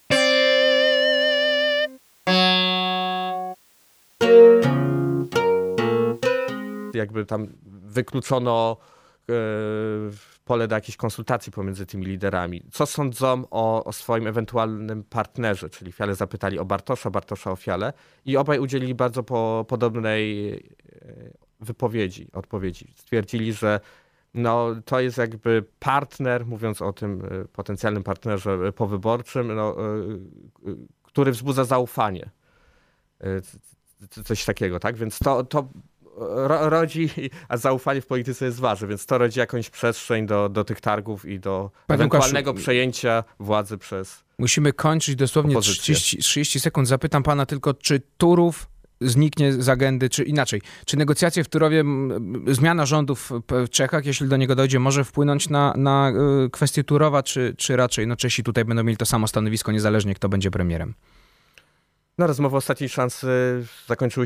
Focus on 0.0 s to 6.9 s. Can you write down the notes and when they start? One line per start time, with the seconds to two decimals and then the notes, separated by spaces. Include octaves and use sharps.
0.11 C4 D5
2.27 F#3
4.21 F#3 A#3 A#4
4.62 E2 C#3 F3
5.32 F#2 A#4
5.78 A#2 A3 A#3
6.23 C4 B4
6.48 G#3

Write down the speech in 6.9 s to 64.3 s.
jakby tam wykluczono pole do jakiejś konsultacji pomiędzy tymi liderami. Co sądzą o, o swoim ewentualnym partnerze, czyli Fiale zapytali o Bartosza, Bartosza o Fiale i obaj udzielili bardzo po, podobnej e, wypowiedzi, odpowiedzi. Stwierdzili, że no, to jest jakby partner, mówiąc o tym e, potencjalnym partnerze powyborczym, no, e, który wzbudza zaufanie. Coś takiego, tak? Więc to, to ro, rodzi, a zaufanie w polityce jest ważne, więc to rodzi jakąś przestrzeń do, do tych targów i do Panie ewentualnego Łukaszu, przejęcia władzy przez. Musimy kończyć dosłownie 30, 30 sekund. Zapytam pana tylko, czy Turów zniknie z agendy, czy inaczej, czy negocjacje w Turowie, zmiana rządów w Czechach, jeśli do niego dojdzie, może wpłynąć na, na y, kwestię Turowa, czy, czy raczej no Czesi tutaj będą mieli to samo stanowisko, niezależnie kto będzie premierem? No, rozmowy ostatniej szansy zakończyły